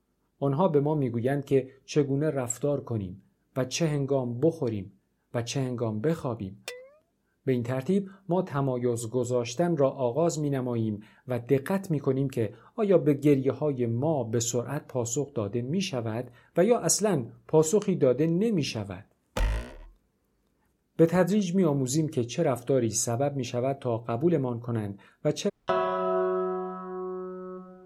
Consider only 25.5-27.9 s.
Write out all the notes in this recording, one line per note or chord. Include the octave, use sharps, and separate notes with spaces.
F#3 F#4 E5 B5 E6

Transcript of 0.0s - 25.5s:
آنها به ما می‌گویند که چگونه رفتار کنیم و چه هنگام بخوریم و چه هنگام بخوابیم. به این ترتیب ما تمایز گذاشتن را آغاز می نماییم و دقت می کنیم که آیا به گریه های ما به سرعت پاسخ داده می شود و یا اصلا پاسخی داده نمی شود. به تدریج می آموزیم که چه رفتاری سبب می شود تا قبولمان کنند و چه